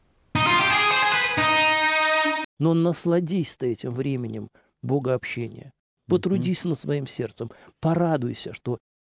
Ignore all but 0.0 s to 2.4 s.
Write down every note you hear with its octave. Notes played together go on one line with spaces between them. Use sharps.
D#4
F4
G4
G#4
C5
G#4
B4
D#4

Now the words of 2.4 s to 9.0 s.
Но насладись ты этим временем Бога общения. Потрудись mm-hmm. над своим сердцем, порадуйся, что